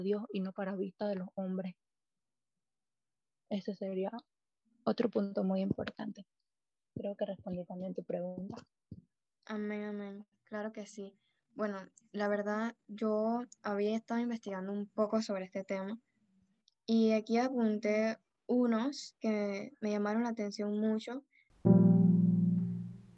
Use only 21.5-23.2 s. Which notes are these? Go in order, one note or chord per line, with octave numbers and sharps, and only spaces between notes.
A#2 F3 G3